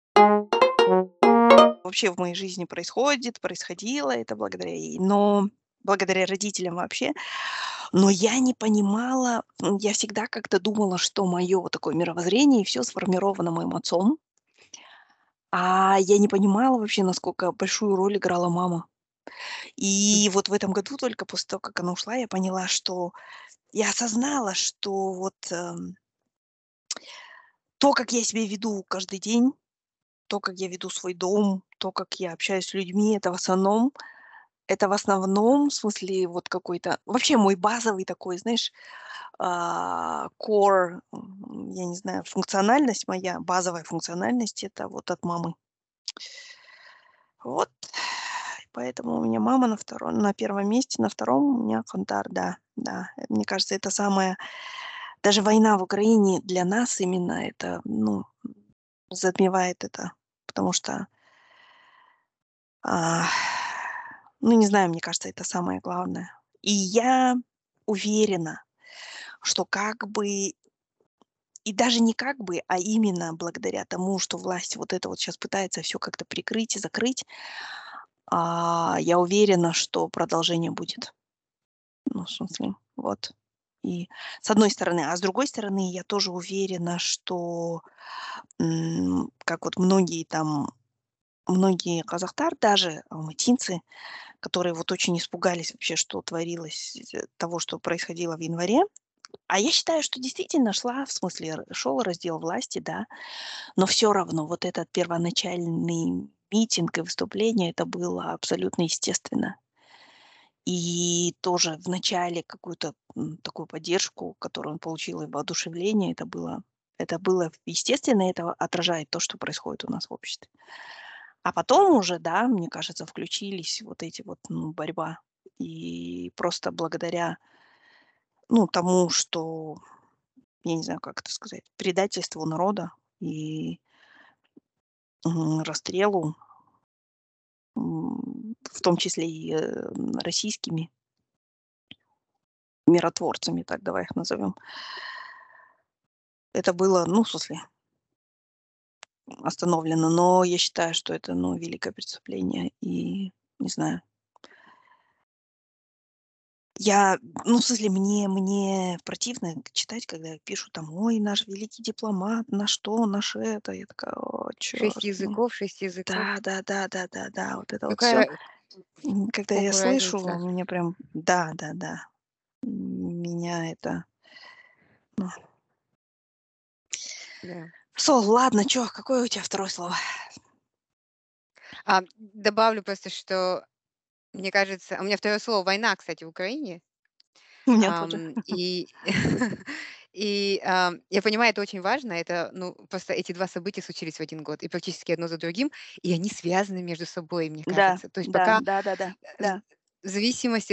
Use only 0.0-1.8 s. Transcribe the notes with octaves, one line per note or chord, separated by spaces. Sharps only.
G#3 G#4
A#4
C5
A#4
F#3
A#3 G#4
C#5
D#5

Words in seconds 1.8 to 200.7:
вообще в моей жизни происходит, происходило, это благодаря ей, но благодаря родителям вообще. Но я не понимала, я всегда как-то думала, что мое такое мировоззрение и всё сформировано моим отцом. А я не понимала вообще, насколько большую роль играла мама. И вот в этом году только после того, как она ушла, я поняла, что я осознала, что вот, эм, то, как я себя веду каждый день, то, как я веду свой дом, то, как я общаюсь с людьми, это в основном Это в основном, в смысле, вот какой-то вообще мой базовый такой, знаешь, а, core, я не знаю, функциональность моя, базовая функциональность- это вот от мамы. Вот. Поэтому у меня мама на втором на первом месте, на втором у меня Кантар, да, да. Мне кажется, это самое даже война в Украине для нас именно это, ну, затмевает это, потому что а, ну, не знаю, мне кажется, это самое главное. И я уверена, что как бы и даже не как бы, а именно благодаря тому, что власть вот это вот щас пытается всё как-то прикрыть и закрыть, а, я уверена, что продолжение будет. Ну, в смысле, вот. И с одной стороны. А с другой стороны, я тоже уверена, что, как вот многие там, многие казахтар, даже алматинцы, которые вот очень испугались вообще, что творилось, з того, что происходило в январе. А я считаю, что действительно шла, в смысле, шел раздел власти, да, но всё равно вот этот первоначальный митинг и выступление- это было абсолютно естественно. И тоже в начале какую-то, такую поддержку, которую он получил, и воодушевление, это было это было естественно, это отражает то, что происходит у нас в обществе. А потом уже, да, мне кажется, включились вот эти вот, ну, борьба. И просто благодаря ну, тому, что, я не знаю, как это сказать, предательству народа и расстрелу в том числе и, э, российскими миротворцами, так давай их назовем. Это было, ну, в смысле остановлено, но я считаю, что это, ну, великое преступление и не знаю. Я, ну, в смысле, мне мне противно читать, когда пишут там: "Ой, наш великий дипломат, наш то, наш это". Я такая: "О, 6 чёрт, ну". языков, 6 языков. Да да да да да да, вот это вот. Какая М, когда я слышу, разница? мне прям да да да, меня это ну. Сол, ладно, чё, какое у тя второе слово? А, добавлю просто, что мне кажется, у меня второе слово- война, кстати, в Украине. У меня тоже. Ам, и и, ам, я понимаю, это очень важно. Это, ну, просто эти 2 события случились в 1 год, и практически одно за другим, и они связаны между собой, мне Да, кажется. То есть да, пока, да-да-да, э, з да. в зависимости